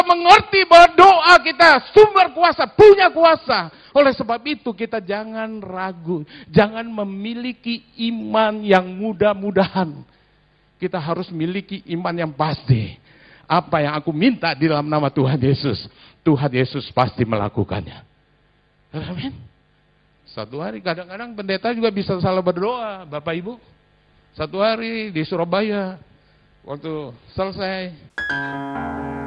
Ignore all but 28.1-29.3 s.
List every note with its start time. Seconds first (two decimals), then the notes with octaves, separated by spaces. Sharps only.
28.18 G#6
28.30 C#3 G6
28.53 C#3
28.75 D#2
28.98 C#3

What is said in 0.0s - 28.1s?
mengerti bahwa doa kita sumber kuasa, punya kuasa. Oleh sebab itu kita jangan ragu, jangan memiliki iman yang mudah-mudahan kita harus miliki iman yang pasti. Apa yang aku minta di dalam nama Tuhan Yesus, Tuhan Yesus pasti melakukannya. Amin. Satu hari kadang-kadang pendeta juga bisa salah berdoa, Bapak Ibu. Satu hari di Surabaya, waktu selesai